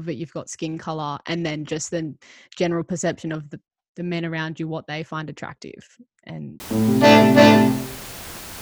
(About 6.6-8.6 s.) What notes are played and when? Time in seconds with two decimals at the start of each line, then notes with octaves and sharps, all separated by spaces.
6.71 A2
6.87 C3
7.03 A2 A3 D4
7.21 C3
7.37 A2 A3 D4
7.53 C3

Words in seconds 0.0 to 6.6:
of it you've got skin color and then just the general perception of the, the men around you what they find attractive. And